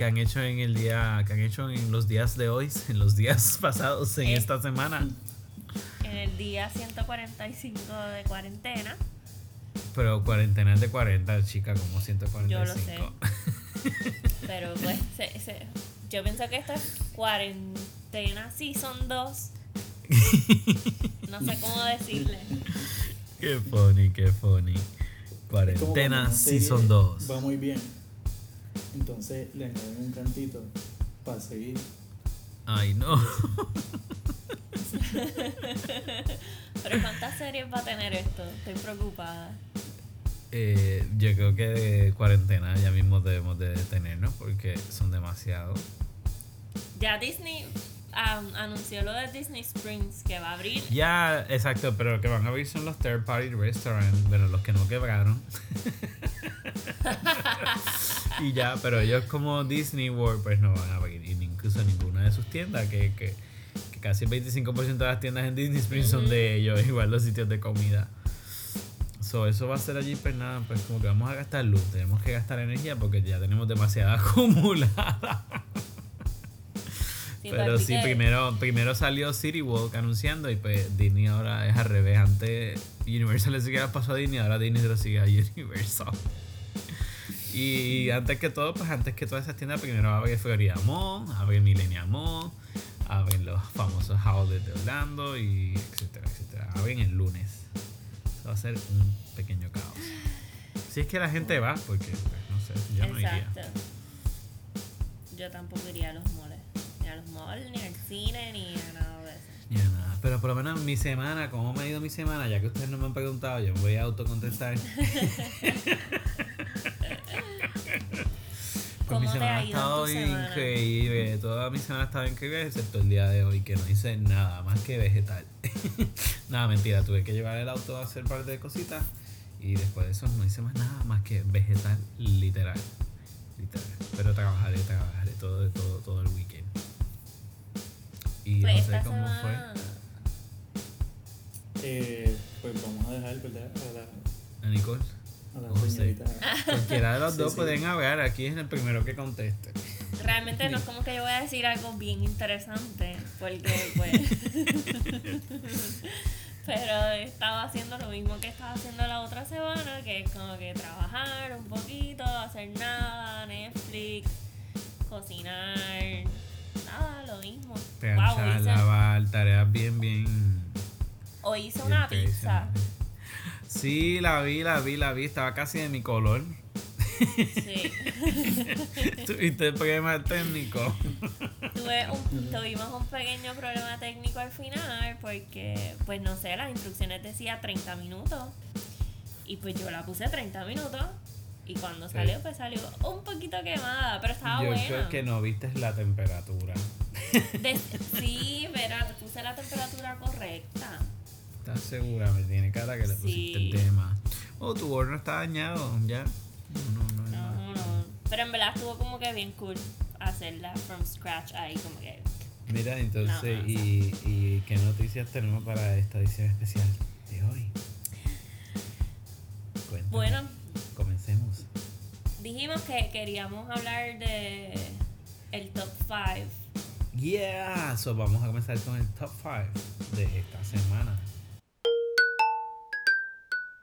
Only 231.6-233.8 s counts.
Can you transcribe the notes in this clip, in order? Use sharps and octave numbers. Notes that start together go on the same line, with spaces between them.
A#4
F#6
A5
G#6
G6
F#6